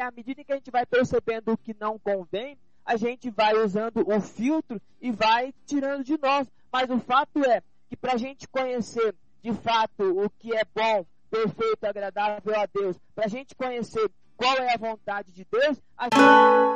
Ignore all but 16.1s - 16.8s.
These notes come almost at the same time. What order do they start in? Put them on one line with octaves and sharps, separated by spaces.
A3 C#4 B4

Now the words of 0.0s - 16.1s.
E à medida que a gente vai percebendo o que não convém, a gente vai usando o filtro e vai tirando de nós. Mas o fato é que para a gente conhecer de fato o que é bom, perfeito, agradável a Deus, para a gente conhecer qual é a vontade de Deus, a